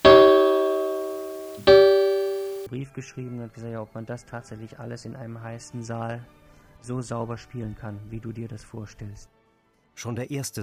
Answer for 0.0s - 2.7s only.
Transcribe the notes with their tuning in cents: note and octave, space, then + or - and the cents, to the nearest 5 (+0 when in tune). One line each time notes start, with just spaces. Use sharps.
D#4 +35 G4 -20 C#5 +5
G4 +0 D5 -35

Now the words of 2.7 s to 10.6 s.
Brief geschrieben und hat gesagt, ja, ob man das tatsächlich alles in einem heißen Saal so sauber spielen kann, wie du dir das vorstellst. Schon der erste